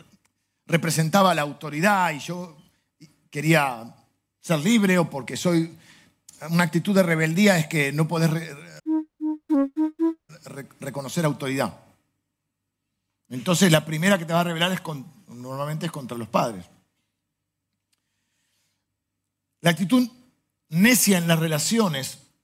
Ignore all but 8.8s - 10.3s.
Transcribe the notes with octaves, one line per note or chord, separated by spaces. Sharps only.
D#4
D#4
D#4
C#4
D#4
E4